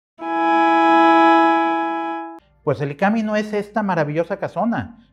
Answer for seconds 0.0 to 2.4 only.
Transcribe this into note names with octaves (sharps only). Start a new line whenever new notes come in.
E4 G#5